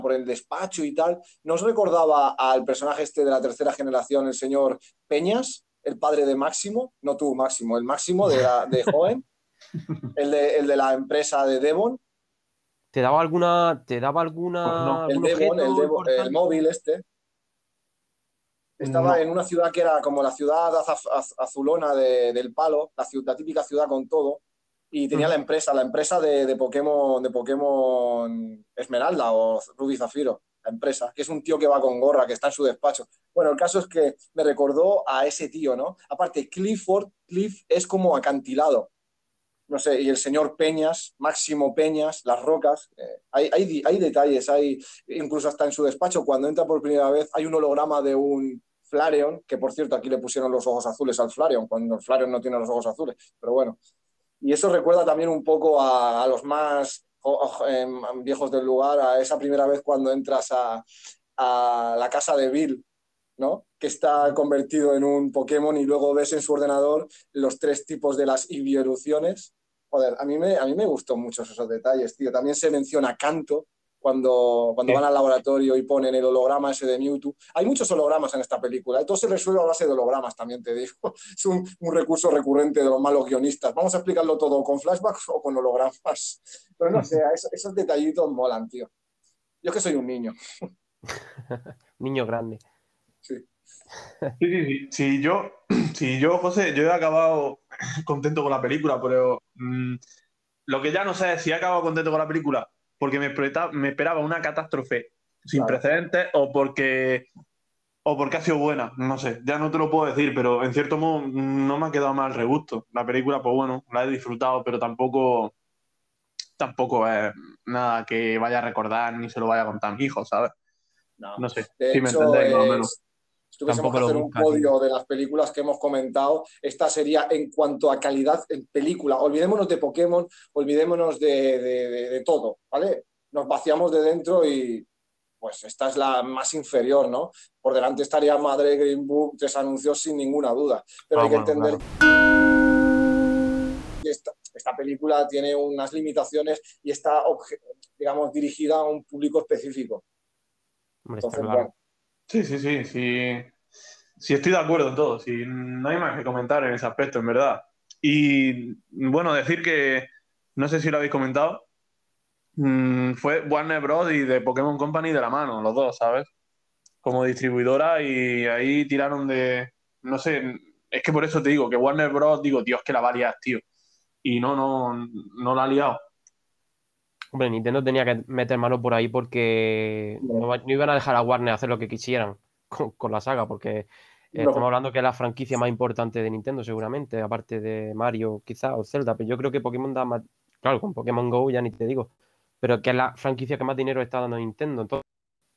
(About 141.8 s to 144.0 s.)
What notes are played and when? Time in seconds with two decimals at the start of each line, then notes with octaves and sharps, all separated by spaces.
142.01 C4 D#4 F#6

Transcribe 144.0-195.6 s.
que esta, esta película tiene unas limitaciones y está, digamos, dirigida a un público específico. Hombre, está claro. bueno, Sí, sí, sí, sí. Sí, estoy de acuerdo en todo. Sí, no hay más que comentar en ese aspecto, en verdad. Y bueno, decir que, no sé si lo habéis comentado, mm, fue Warner Bros. y de Pokémon Company de la mano, los dos, ¿sabes? Como distribuidora y ahí tiraron de, no sé, es que por eso te digo que Warner Bros. digo, Dios, que la va a liar, tío. Y no, no, no la ha liado. Hombre, Nintendo tenía que meter mano por ahí porque no, no iban a dejar a Warner hacer lo que quisieran con, con la saga, porque eh, No. estamos hablando que es la franquicia más importante de Nintendo, seguramente, aparte de Mario, quizá, o Zelda, pero yo creo que Pokémon da más. Claro, con Pokémon Go ya ni te digo, pero que es la franquicia que más dinero está dando Nintendo, entonces